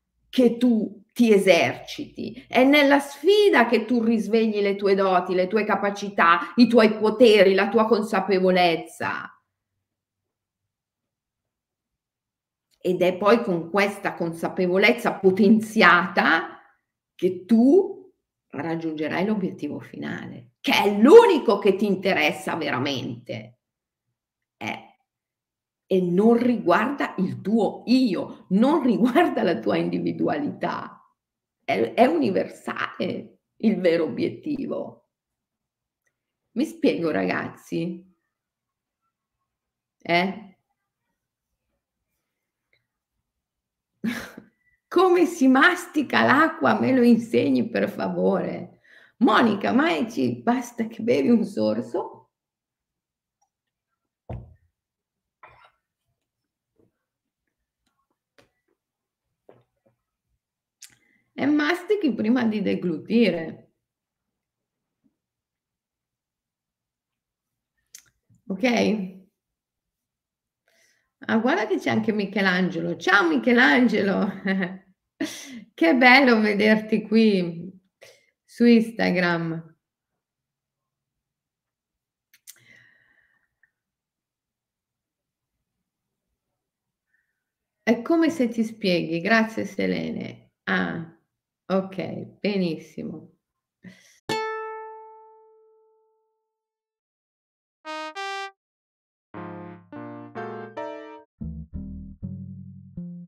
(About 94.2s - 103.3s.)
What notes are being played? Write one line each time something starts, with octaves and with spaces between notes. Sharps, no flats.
A4 A5
D#4
G4
G#2 F3
A#2 D4
A#2 G#3 F#4 A4 F5 G6
D#4 A4 D5 E5 A#5
D2 D#3 E3 A3
D1 D#2 G3 C4
G2 C#3 F#3 G3
F3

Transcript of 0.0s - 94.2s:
che tu ti eserciti, è nella sfida che tu risvegli le tue doti, le tue capacità, i tuoi poteri, la tua consapevolezza. Ed è poi con questa consapevolezza potenziata che tu raggiungerai l'obiettivo finale, che è l'unico che ti interessa veramente. È e non riguarda il tuo io, non riguarda la tua individualità. È, è universale il vero obiettivo. Mi spiego ragazzi? Eh? Come si mastica l'acqua? Me lo insegni per favore. Monica, ma ci basta che bevi un sorso? e mastichi prima di deglutire. Ok? Ah, guarda che c'è anche Michelangelo. Ciao Michelangelo! che bello vederti qui su Instagram. È come se ti spieghi, grazie Selene. Ah, Okay, benissimo.